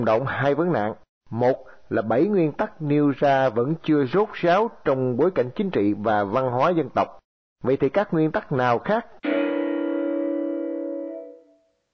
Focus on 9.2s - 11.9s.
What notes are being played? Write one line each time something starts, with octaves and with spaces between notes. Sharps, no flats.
D4 E4 A#4 B4 C#5